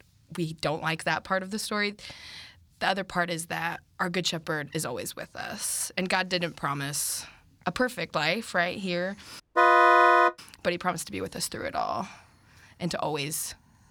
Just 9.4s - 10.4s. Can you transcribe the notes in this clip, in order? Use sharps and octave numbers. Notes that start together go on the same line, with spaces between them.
F4 B4 D#5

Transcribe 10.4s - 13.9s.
but he promised to be with us through it all and to always